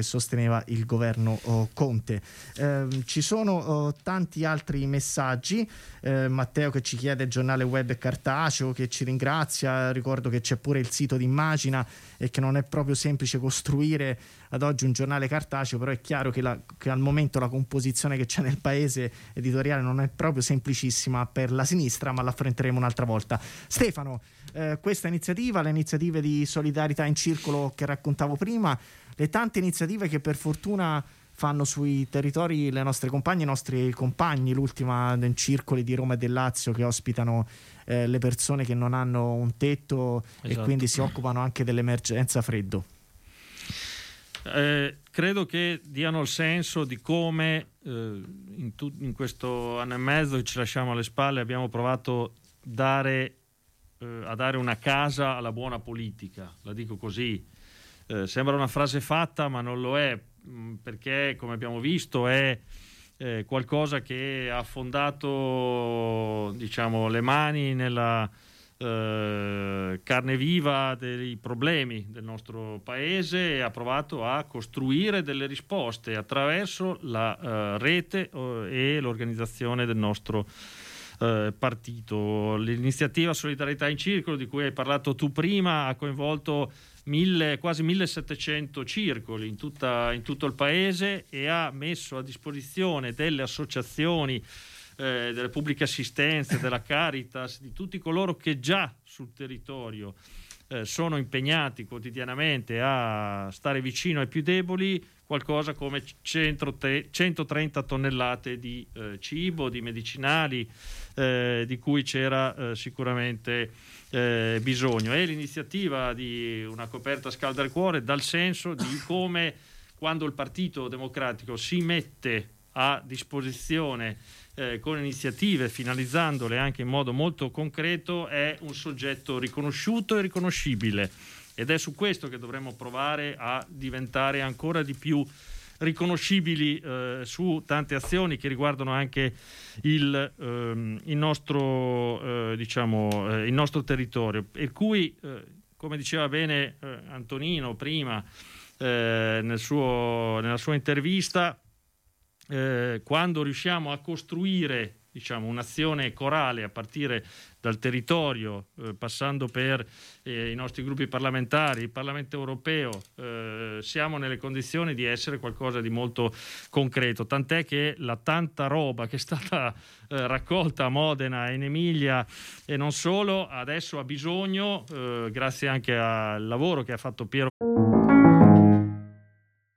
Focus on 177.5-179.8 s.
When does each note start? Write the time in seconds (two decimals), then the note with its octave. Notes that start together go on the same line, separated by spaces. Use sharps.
177.61 A#3
177.76 A2
177.93 A1
178.09 C#4
178.24 E3
178.41 G#2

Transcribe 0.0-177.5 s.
sosteneva il governo oh, Conte. Eh, ci sono oh, tanti altri messaggi. Eh, Matteo che ci chiede il giornale web cartaceo che ci ringrazia. Ricordo che c'è pure il sito di Immagina e che non è proprio semplice costruire ad oggi un giornale cartaceo però è chiaro che, la, che al momento la composizione che c'è nel paese editoriale non è proprio semplicissima per la sinistra ma l'affronteremo un'altra volta. Stefano Stefano, eh, questa iniziativa, le iniziative di solidarietà in circolo che raccontavo prima, le tante iniziative che per fortuna fanno sui territori le nostre compagne, i nostri compagni, l'ultima in circoli di Roma e del Lazio che ospitano eh, le persone che non hanno un tetto esatto. e quindi si occupano anche dell'emergenza freddo. Eh, credo che diano il senso di come eh, in, tu- in questo anno e mezzo che ci lasciamo alle spalle abbiamo provato a dare eh, a dare una casa alla buona politica, la dico così. Eh, sembra una frase fatta, ma non lo è, mh, perché come abbiamo visto è eh, qualcosa che ha affondato diciamo, le mani nella eh, carne viva dei problemi del nostro paese e ha provato a costruire delle risposte attraverso la eh, rete eh, e l'organizzazione del nostro eh, partito. L'iniziativa Solidarietà in Circolo, di cui hai parlato tu prima, ha coinvolto mille, quasi 1700 circoli in, tutta, in tutto il paese e ha messo a disposizione delle associazioni eh, delle pubbliche assistenze, della Caritas, di tutti coloro che già sul territorio eh, sono impegnati quotidianamente a stare vicino ai più deboli, qualcosa come 100 130 tonnellate di eh, cibo, di medicinali, eh, di cui c'era eh, sicuramente eh, bisogno. È l'iniziativa di una coperta scalda al cuore dal senso di come quando il Partito Democratico si mette a disposizione eh, con iniziative finalizzandole anche in modo molto concreto è un soggetto riconosciuto e riconoscibile ed è su questo che dovremmo provare a diventare ancora di più riconoscibili eh, su tante azioni che riguardano anche il, ehm, il, nostro, eh, diciamo, eh, il nostro territorio. Per cui, eh, come diceva bene eh, Antonino prima eh, nel suo, nella sua intervista, quando riusciamo a costruire diciamo, un'azione corale a partire dal territorio, eh, passando per eh, i nostri gruppi parlamentari, il Parlamento europeo, eh, siamo nelle condizioni di essere qualcosa di molto concreto, tant'è che la tanta roba che è stata eh, raccolta a Modena in Emilia e non solo, adesso ha bisogno, eh, grazie anche al lavoro che ha fatto Piero